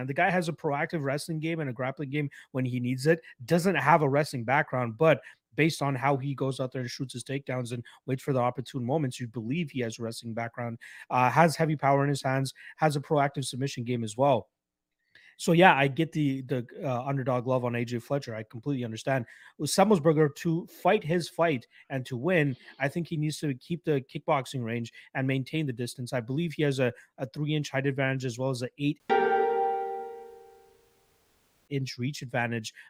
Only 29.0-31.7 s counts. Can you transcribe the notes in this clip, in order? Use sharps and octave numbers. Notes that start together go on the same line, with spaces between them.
G4 A4 A#4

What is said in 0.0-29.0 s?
The guy has a proactive wrestling game and a grappling game when he needs it. Doesn't have a wrestling background, but based on how he goes out there and shoots his takedowns and waits for the opportune moments, you believe he has a wrestling background, uh, has heavy power in his hands, has a proactive submission game as well. So yeah, I get the the uh, underdog love on AJ Fletcher. I completely understand. With Semelsberger to fight his fight and to win, I think he needs to keep the kickboxing range and maintain the distance. I believe he has a, a three inch height advantage as well as an eight